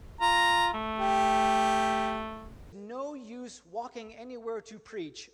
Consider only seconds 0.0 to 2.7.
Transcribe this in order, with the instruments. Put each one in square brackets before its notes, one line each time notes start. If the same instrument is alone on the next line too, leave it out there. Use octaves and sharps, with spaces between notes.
[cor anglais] F4 [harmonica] A#5
[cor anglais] A3
[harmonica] G4